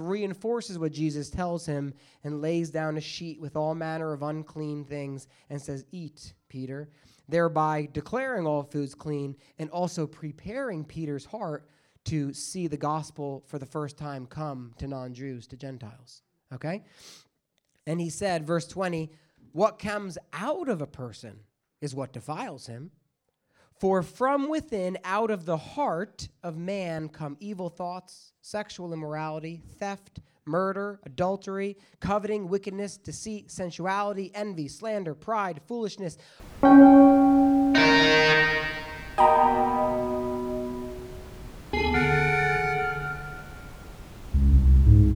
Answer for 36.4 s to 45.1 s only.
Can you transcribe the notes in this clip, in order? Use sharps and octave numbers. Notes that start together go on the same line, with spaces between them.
C#4 G5
D#4 A#4
B2 A#3 B3 D#5 G5 A#5 B5
D2 B3 G#4 A4 G#5 C7
D3 F#5 F6
C#2
C2
G#2